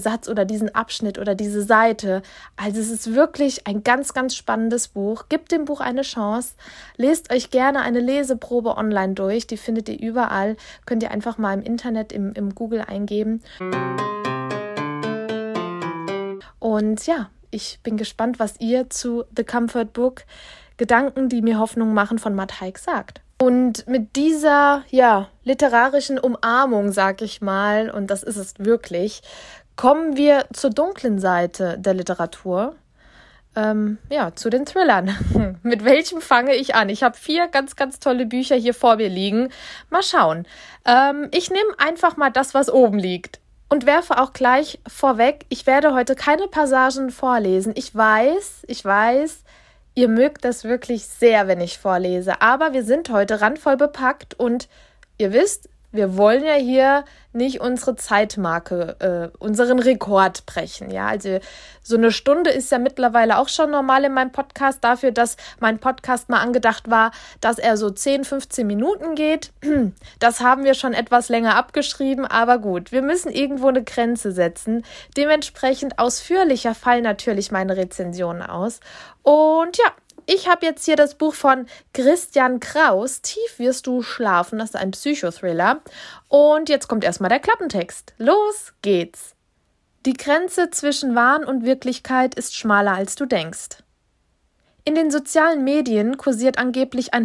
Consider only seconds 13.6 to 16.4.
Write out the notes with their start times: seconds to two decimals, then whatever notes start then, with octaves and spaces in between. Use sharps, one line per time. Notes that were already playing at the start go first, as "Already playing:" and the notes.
Already playing: F#3
13.72 C3
13.98 G#3
14.25 C3
14.51 G#3
14.77 D3
15.03 A3
15.29 A3
15.55 F3
15.82 E3
16.08 G3